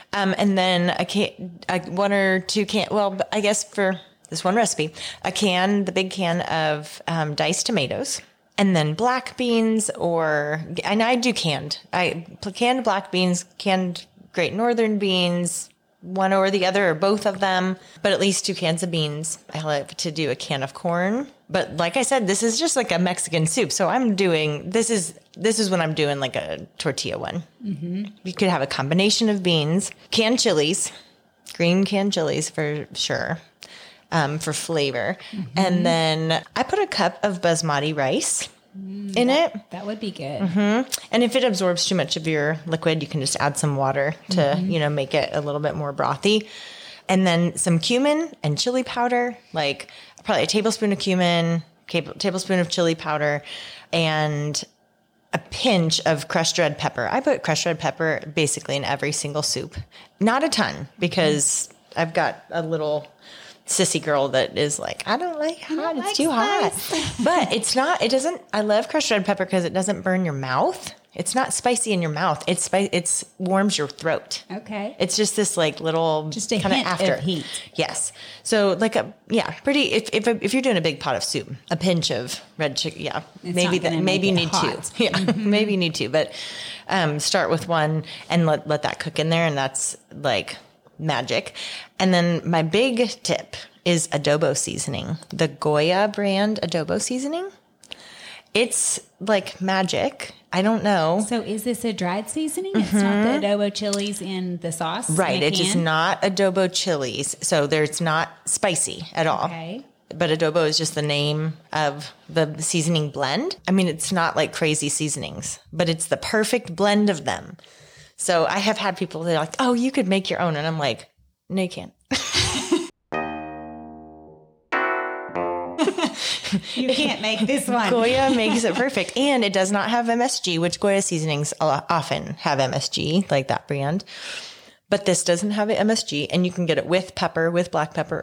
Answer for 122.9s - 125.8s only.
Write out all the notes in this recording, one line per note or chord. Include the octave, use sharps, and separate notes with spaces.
D#2 D#5
C4 D4 E4 F#4 A#4
F2